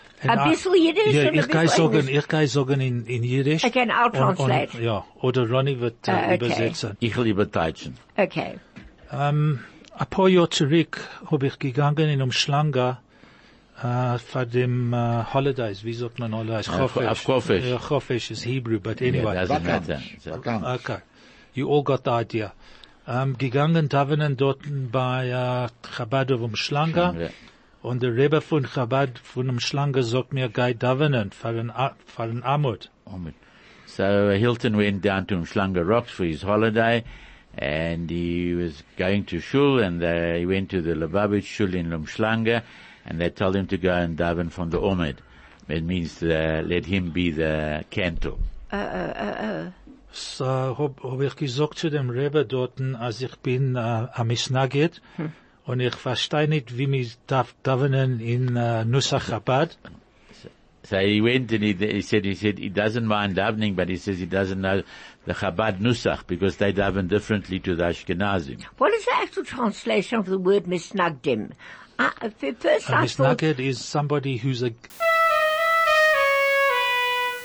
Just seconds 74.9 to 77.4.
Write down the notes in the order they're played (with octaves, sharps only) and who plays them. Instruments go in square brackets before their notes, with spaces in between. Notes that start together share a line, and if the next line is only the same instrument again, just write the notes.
[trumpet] E5
D#5
E5
D#5
C#5
B4